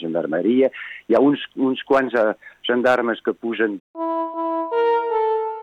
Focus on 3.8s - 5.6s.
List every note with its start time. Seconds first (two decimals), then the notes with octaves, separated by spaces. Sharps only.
3.96 E4
4.34 E4
4.72 A#4
5.10 A4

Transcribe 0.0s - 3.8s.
gendarmeria, hi ha uns, uns quants eh, gendarmes que pugen